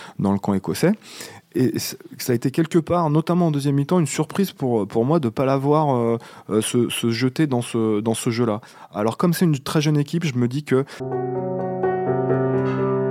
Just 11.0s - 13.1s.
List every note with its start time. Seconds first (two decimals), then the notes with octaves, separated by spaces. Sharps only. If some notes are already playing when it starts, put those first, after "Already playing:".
Already playing: C3 F#4
11.12 F#4
11.35 F#3
11.59 F#4
11.83 F#4
12.07 C3
12.29 C3
12.53 G3
12.78 G3